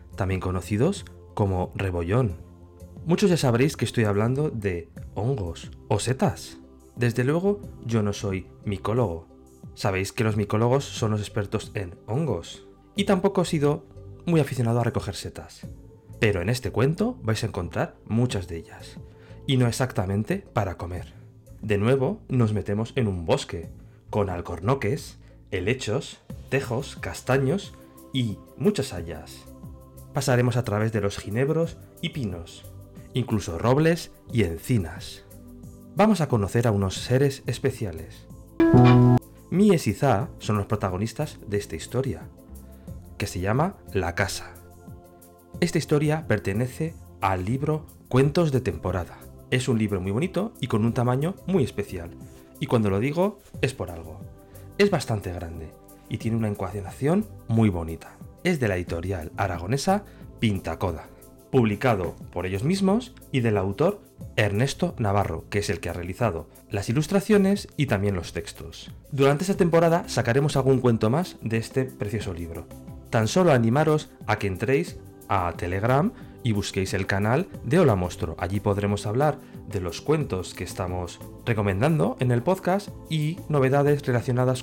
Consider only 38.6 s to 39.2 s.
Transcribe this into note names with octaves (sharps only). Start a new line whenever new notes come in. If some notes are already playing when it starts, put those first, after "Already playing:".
Already playing: E4
B2